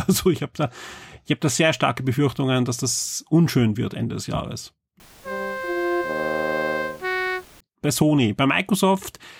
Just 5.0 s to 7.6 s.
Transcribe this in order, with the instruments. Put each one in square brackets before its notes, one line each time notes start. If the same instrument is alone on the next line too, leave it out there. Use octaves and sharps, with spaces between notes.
[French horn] G3 [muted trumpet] C5
[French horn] F4
D#2
[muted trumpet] F#4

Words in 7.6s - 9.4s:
Bei Sony, bei Microsoft